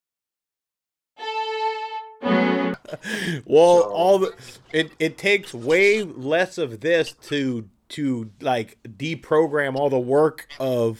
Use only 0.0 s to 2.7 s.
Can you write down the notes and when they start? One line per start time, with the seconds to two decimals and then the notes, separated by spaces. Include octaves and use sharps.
1.20 A4
2.23 F#3 G#3 A3 B3 C#4